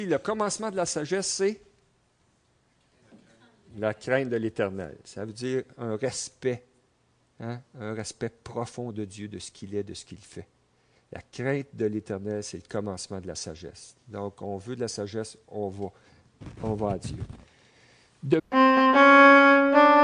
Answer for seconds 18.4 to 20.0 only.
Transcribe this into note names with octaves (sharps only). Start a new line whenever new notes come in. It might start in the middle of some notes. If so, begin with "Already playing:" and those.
C4
C#4
D4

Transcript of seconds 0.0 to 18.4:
le commencement de la sagesse, c'est la crainte de l'Éternel. Ça veut dire un respect, hein? un respect profond de Dieu, de ce qu'il est, de ce qu'il fait. La crainte de l'Éternel, c'est le commencement de la sagesse. Donc, on veut de la sagesse, on va, on va à Dieu. De